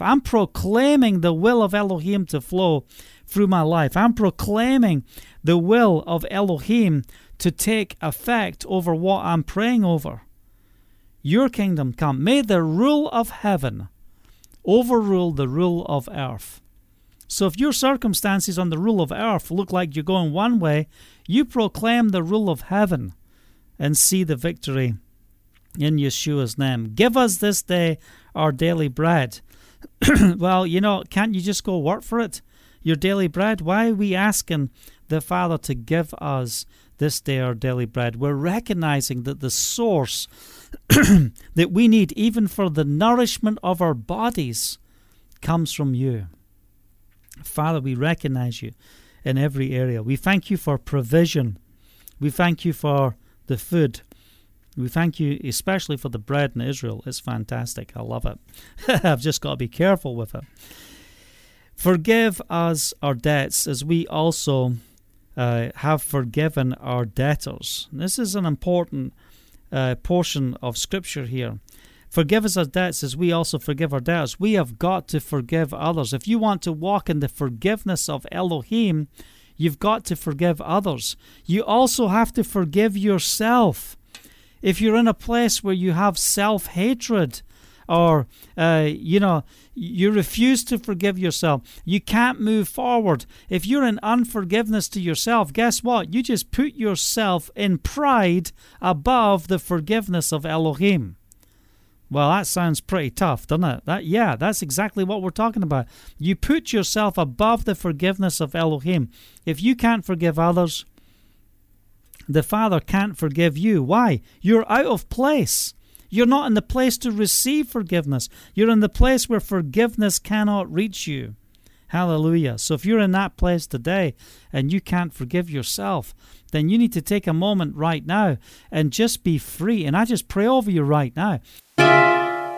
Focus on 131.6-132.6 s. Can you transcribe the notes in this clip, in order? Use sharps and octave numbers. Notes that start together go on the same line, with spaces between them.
F4 G#4 D5 E5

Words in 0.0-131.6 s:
I'm proclaiming the will of Elohim to flow through my life. I'm proclaiming the will of Elohim to take effect over what I'm praying over. Your kingdom come. May the rule of heaven overrule the rule of earth. So if your circumstances on the rule of earth look like you're going one way, you proclaim the rule of heaven and see the victory in Yeshua's name. Give us this day our daily bread. well, you know, can't you just go work for it? Your daily bread? Why are we asking the Father to give us this day our daily bread? We're recognizing that the source that we need, even for the nourishment of our bodies, comes from you. Father, we recognize you in every area. We thank you for provision. We thank you for the food we thank you especially for the bread in Israel. It's fantastic. I love it. I've just got to be careful with it. Forgive us our debts as we also uh, have forgiven our debtors. This is an important uh, portion of Scripture here. Forgive us our debts as we also forgive our debtors. We have got to forgive others. If you want to walk in the forgiveness of Elohim, you've got to forgive others. You also have to forgive yourself if you're in a place where you have self hatred, or uh, you know you refuse to forgive yourself you can't move forward. If you're in unforgiveness to yourself guess what? You just put yourself in pride above the forgiveness of elohim. Well that sounds pretty tough doesn't it? That yeah that's exactly what we're talking about. You put yourself above the forgiveness of elohim. If you can't forgive others the Father can't forgive you. Why? You're out of place. You're not in the place to receive forgiveness. You're in the place where forgiveness cannot reach you. Hallelujah. So if you're in that place today and you can't forgive yourself, then you need to take a moment right now and just be free. And I just pray over you right now.